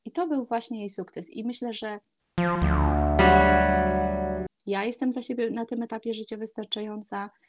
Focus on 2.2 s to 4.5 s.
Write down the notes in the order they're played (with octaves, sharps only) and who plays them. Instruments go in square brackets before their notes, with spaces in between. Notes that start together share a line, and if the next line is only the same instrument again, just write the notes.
[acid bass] F3
D2
[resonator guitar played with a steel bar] F#3 G3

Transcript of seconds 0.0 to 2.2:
I to był właśnie jej sukces. I myślę, że